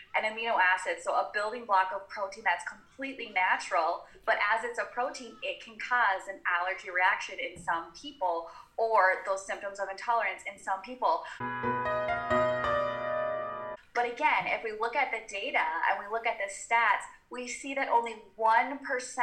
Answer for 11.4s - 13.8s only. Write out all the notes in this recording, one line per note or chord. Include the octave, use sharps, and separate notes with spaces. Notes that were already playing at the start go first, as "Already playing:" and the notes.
Already playing: B2 G#4 B4
B2 B4
D#5
F5
B2 D#5
D5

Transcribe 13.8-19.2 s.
But again, if we look at the data and we look at the stats, we see that only 1%